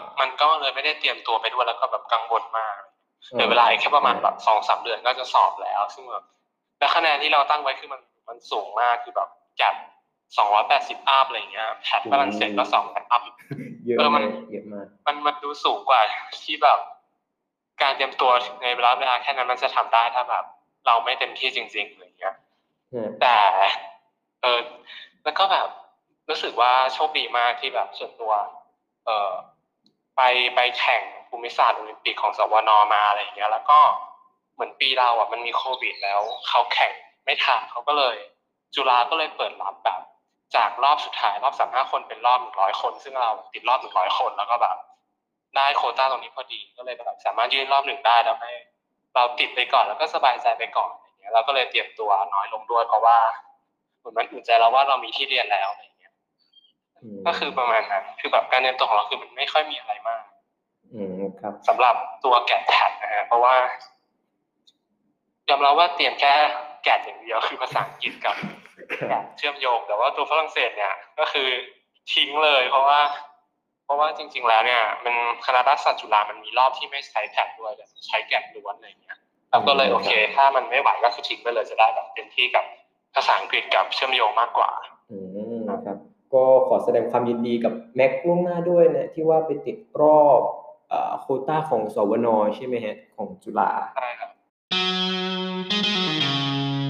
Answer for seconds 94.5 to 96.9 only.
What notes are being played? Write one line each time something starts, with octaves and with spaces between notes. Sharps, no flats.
F#3
G#3
G#3
F#3
D#3
C#3